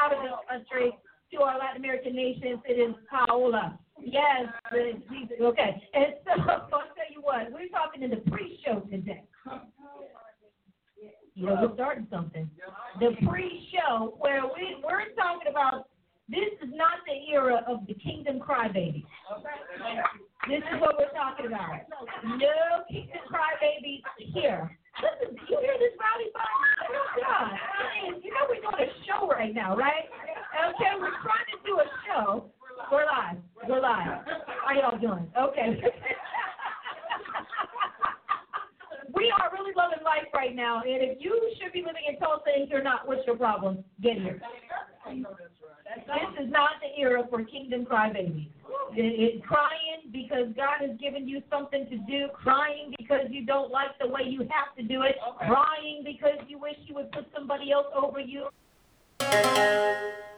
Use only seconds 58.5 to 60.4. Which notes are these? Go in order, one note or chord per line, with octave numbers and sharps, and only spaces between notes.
C#4
G#3
C4
G#3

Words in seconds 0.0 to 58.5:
out of the country to our Latin American nations, it is Paula. Yes, Jesus. Okay, and so I'll tell you what, we're talking in the pre-show today. You know, we're starting something. The pre-show where we we're talking about this is not the era of the kingdom crybabies. This is what we're talking about. No kingdom crybabies here. Listen, you hear this rowdy? Oh God! You know we're doing a show right now, right? Okay, we're trying to do a show. We're live. We're live. How y'all doing? Okay. we are really loving life right now. And if you should be living in Tulsa and you're not, what's your problem? Get here. This is not the era for kingdom crybabies. It, it, crying because God has given you something to do, crying because you don't like the way you have to do it, crying because you wish you would put somebody else over you,